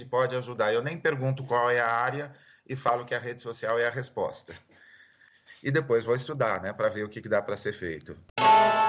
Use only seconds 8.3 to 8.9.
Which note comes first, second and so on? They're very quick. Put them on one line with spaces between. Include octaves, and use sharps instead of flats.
A4 A3 G#3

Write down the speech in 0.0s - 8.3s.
pode ajudar, eu nem pergunto qual é a área e falo que a rede social é a resposta e depois vou estudar, né, para ver o que, que dá para ser feito.